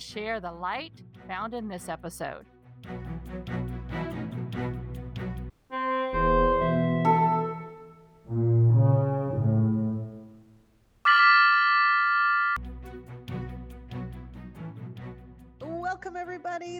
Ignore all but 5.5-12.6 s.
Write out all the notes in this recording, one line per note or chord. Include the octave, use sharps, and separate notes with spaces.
C4
E1 E2 C5
B2 E3 E5
A4
A#2
C#3
A2
D6 F6 A6 B6 F#7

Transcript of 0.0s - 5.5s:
share the light found in this episode.